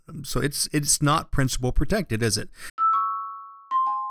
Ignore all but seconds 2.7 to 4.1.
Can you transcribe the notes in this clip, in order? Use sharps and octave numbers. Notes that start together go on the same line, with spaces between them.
E6
C#6
C6
G#5